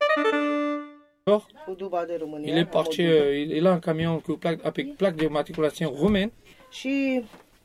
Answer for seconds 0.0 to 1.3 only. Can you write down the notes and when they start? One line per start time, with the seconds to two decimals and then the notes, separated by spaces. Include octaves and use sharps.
0.01 D5
0.09 D#5
0.17 D4
0.24 A4
0.32 D4